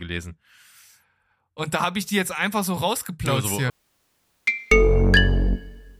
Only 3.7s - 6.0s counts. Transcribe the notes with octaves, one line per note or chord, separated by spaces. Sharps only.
C7 D7
F#1 A4 C#7
G#6 A6 F#7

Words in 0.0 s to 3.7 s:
gelesen. Und da habe ich die jetzt einfach so rausgeplautzt Also, hier.